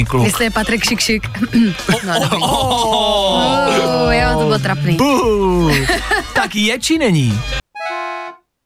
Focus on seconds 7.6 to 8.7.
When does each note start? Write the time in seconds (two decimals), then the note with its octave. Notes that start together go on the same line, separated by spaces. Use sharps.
7.75 G#5
7.80 E5
7.85 F#5
7.90 F4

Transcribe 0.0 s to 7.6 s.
kluk. Jestli je Patrik šik šik. no. Uh, jo, to bylo trapný. Tak je či není?